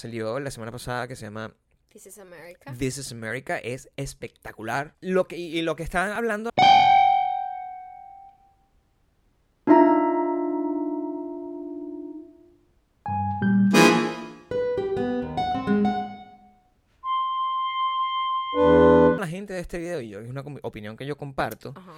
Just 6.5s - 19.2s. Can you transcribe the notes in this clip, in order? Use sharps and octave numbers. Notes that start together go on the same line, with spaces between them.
F#5 G5
D4 D#4 F4 E5 A#5
G2 G#5
A#2 G3 G6
E3 F3 A#3 D4 G#4
B4
G4
B3
D#2
F#5
C4
G#3
F#5
C6
E2 D4 B4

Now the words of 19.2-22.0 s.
la gente de este video, y yo, es una opinión que yo comparto,